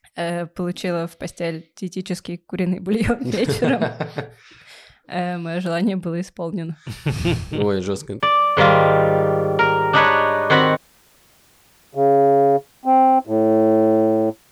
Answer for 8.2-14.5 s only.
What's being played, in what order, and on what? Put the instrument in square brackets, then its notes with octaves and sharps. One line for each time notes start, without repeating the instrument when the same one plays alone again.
[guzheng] D5
G#2 D#3 G3 F4
A#4
D4 D#4 B4 C#5
D#3 C4 F#4 F#5 B5
[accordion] C#3
C4
A2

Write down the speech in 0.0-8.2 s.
Э, получила в постель диетический куриный бульон вечером. Э, Мое желание было исполнено. Ой, жестко.